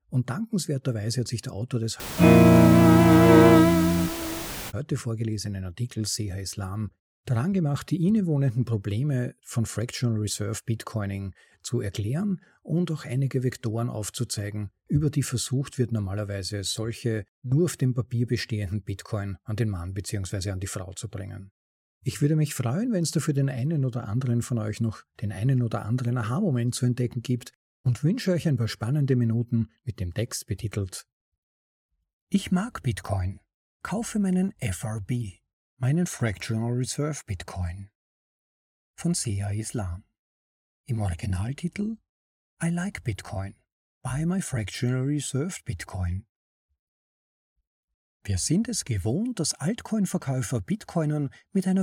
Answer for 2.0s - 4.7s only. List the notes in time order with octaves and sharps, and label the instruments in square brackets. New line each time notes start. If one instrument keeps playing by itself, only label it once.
[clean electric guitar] F2 D#4 [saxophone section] A#2 [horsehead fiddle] E4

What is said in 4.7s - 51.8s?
heute vorgelesenen Artikels Seha Islam daran gemacht, die innewohnenden Probleme von Fractional Reserve Bitcoining zu erklären und auch einige Vektoren aufzuzeigen, über die versucht wird normalerweise solche nur auf dem Papier bestehenden Bitcoin an den Mann bzw. an die Frau zu bringen. Ich würde mich freuen, wenn es da für den einen oder anderen von euch noch den einen oder anderen Aha-Moment zu entdecken gibt und wünsche euch ein paar spannende Minuten mit dem Text betitelt Ich mag Bitcoin. Kaufe meinen FRB meinen Fractional Reserve Bitcoin von Sea Islam. Im Originaltitel I like Bitcoin. Buy my Fractional Reserve Bitcoin. Wir sind es gewohnt, dass Altcoin-Verkäufer Bitcoinern mit einer